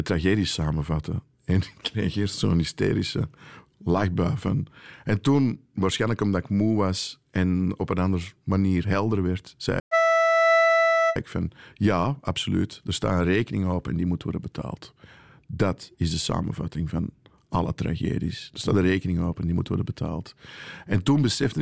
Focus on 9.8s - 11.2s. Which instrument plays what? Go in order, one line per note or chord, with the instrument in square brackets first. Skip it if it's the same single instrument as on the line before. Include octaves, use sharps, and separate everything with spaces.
[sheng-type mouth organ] E5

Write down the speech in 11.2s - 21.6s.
ik van... Ja, absoluut. Er staat een rekening op en die moet worden betaald. Dat is de samenvatting van alle tragedies. Er staat een rekening op en die moet worden betaald. En toen besefte